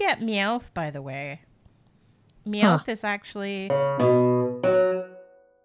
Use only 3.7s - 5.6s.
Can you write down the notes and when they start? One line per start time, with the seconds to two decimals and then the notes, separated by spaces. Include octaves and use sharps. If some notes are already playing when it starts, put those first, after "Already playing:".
Already playing: C#3
3.99 B2
4.63 F#3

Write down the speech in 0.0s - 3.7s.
can get Meowth, by the way. Meowth is actually.